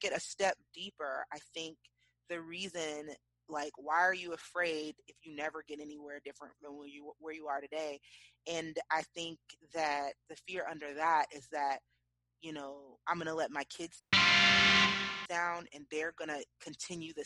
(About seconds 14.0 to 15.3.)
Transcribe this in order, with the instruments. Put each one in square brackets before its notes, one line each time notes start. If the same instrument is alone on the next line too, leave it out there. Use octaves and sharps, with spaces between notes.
[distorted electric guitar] G3 F4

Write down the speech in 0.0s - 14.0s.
it a step deeper, I think the reason, like, why are you afraid if you never get anywhere different than where you where you are today? And I think that the fear under that is that you know, I'm going to let my kids